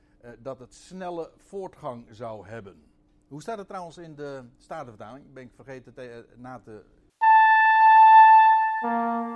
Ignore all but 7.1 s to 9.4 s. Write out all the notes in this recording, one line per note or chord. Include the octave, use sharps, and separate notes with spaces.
A5
A#3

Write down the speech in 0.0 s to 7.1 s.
uh, dat het snelle voortgang zou hebben. Hoe staat het trouwens in de Statenvertaling? Ben ik vergeten te, na te